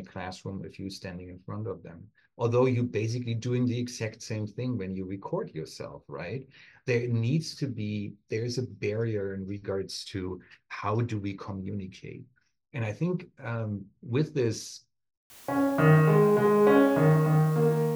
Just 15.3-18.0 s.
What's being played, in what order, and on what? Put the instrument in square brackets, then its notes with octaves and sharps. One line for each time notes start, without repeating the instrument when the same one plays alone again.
[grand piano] C#4
D#3
G#3
G#3
C#4
D#3
D#3
A#3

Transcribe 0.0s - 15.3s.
a classroom if you're standing in front of them. Although you're basically doing the exact same thing when you record yourself, right? There needs to be, there's a barrier in regards to how do we communicate. And I think um, with this